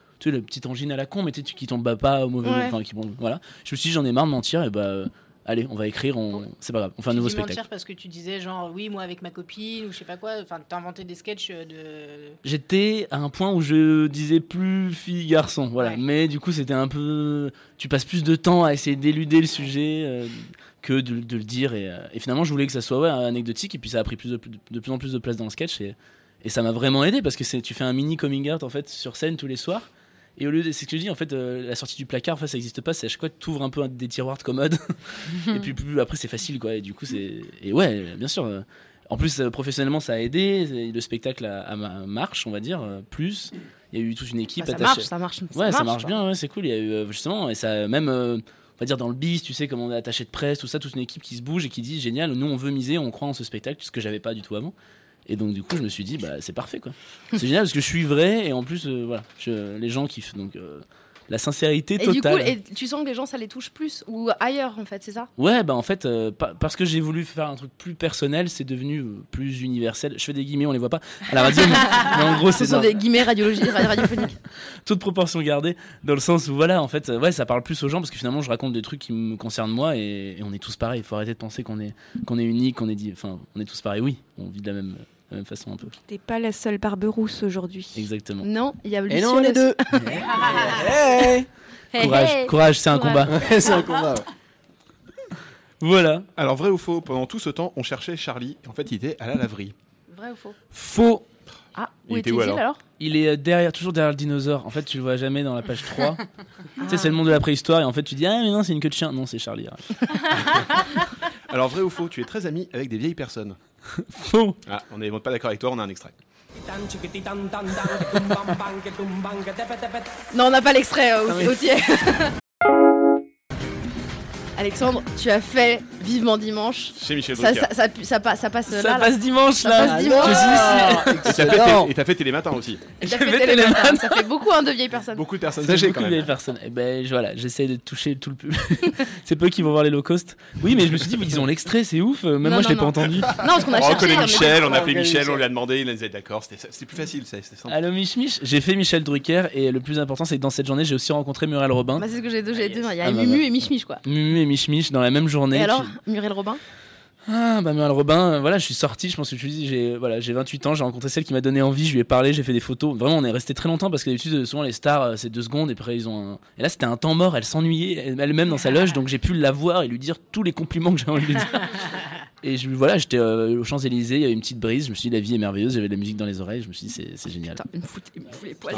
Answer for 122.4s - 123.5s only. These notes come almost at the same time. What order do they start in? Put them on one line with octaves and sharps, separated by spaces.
F5 G#4 C#4 E4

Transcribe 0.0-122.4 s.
tu sais, le petit angine à la con, mais tu sais, tu- qui tombe pas au mauvais, Ouais. enfin qui bon, voilà. Je me suis dit, j'en ai marre de mentir et bah euh, allez, on va écrire, on, c'est pas grave, on fait un nouveau spectacle. mentir parce que tu disais genre oui moi avec ma copine ou je sais pas quoi. Enfin t'inventais des sketchs de. J'étais à un point où je disais plus fille garçon, voilà. Mais du coup, c'était un peu, tu passes plus de temps à essayer d'éluder le sujet euh, que de, de le dire et, euh, et finalement, je voulais que ça soit ouais, anecdotique et puis ça a pris plus de, de plus en plus de place dans le sketch et, et ça m'a vraiment aidé parce que tu fais un mini coming out en fait sur scène tous les soirs. Et au lieu de, c'est ce que je dis, en fait, euh, la sortie du placard, en fait, ça n'existe pas. C'est à chaque fois que tu ouvres un peu un- des tiroirs de commode. et puis plus, après, c'est facile, quoi. Et du coup, c'est. Et ouais, bien sûr. euh, En plus, euh, professionnellement, ça a aidé. Le spectacle a, marche, on va dire, plus. Il y a eu toute une équipe Bah, ça attachée. marche, ça marche, ça Ouais, ça marche, bien, ouais, c'est cool. Il y a eu, justement, et ça, même, on va dire, dans le bis, tu sais, comme on est attaché de presse, tout ça, toute une équipe qui se bouge et qui dit, génial, nous, on veut miser, on croit en ce spectacle, ce que j'avais pas du tout avant. Et donc, du coup, je me suis dit, bah, c'est parfait, quoi. C'est génial parce que je suis vrai et en plus, euh, voilà, je- les gens kiffent. Donc, euh, la sincérité Et totale. du coup, et tu sens que les gens, ça les touche plus ou ailleurs, en fait, c'est ça? Ouais, bah en fait, euh, pa- parce que j'ai voulu faire un truc plus personnel, c'est devenu plus universel. Je fais des guillemets, on les voit pas à la radio, mais, en gros, Ce c'est sont ça. des guillemets radiophoniques. Toute proportion gardée, dans le sens où voilà, en fait, ouais, ça parle plus aux gens parce que finalement, je raconte des trucs qui me concernent moi et, et on est tous pareils. Il faut arrêter de penser qu'on est qu'on est unique, qu'on est dit, enfin, on est tous pareils. Oui, on vit de la même, la même façon un peu. T'es pas la seule barbe rousse aujourd'hui. Exactement. Non, il y a Et Lucien non, les aussi. deux. Hey Courage, hey. courage, c'est un combat. C'est un combat, Voilà. Alors, vrai ou faux, pendant tout ce temps, on cherchait Charlie. Et en fait, il était à la laverie. Vrai ou faux? Faux. Ah, Il où était était-il où, alors? alors? Il est euh, derrière, toujours derrière le dinosaure. En fait, tu le vois jamais dans la page 3. Tu sais, c'est le monde de la préhistoire et en fait, tu dis Ah, mais non, c'est une queue de chien. Non, c'est Charlie. Alors, vrai ou faux, tu es très ami avec des vieilles personnes? Faux. Ah, on n'est pas d'accord avec toi, on a un extrait. Non, on n'a pas l'extrait, euh.